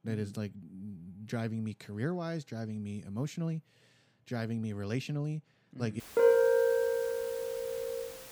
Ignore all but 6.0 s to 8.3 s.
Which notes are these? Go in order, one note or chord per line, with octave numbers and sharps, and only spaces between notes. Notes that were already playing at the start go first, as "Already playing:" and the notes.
A#4 C5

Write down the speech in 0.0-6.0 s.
That is mm-hmm. like driving me career wise driving me emotionally driving me relationally. Like mm-hmm.